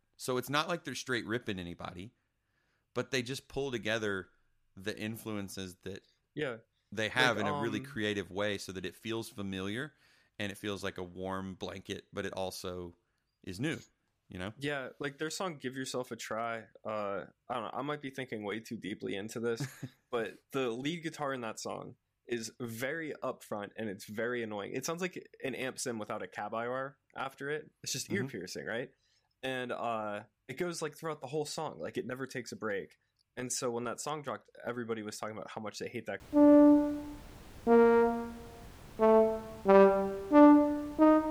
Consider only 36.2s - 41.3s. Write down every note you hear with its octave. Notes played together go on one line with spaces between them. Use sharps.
D4
A#3
A3
G3
D4
D#4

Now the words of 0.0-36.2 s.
So it's not like they're straight ripping anybody, but they just pull together the influences that Yeah, they have Like, in a really um, creative way so that it feels familiar and it feels like a warm blanket, but it also is new. You know? Yeah, like their song "Give Yourself a Try." Uh, I don't know. I might be thinking way too deeply into this, but the lead guitar in that song is very upfront and it's very annoying. It sounds like an amp sim without a cab IR after it. It's just ear Mhm. piercing, right? And uh, it goes like throughout the whole song. Like it never takes a break. And so when that song dropped, everybody was talking about how much they hate that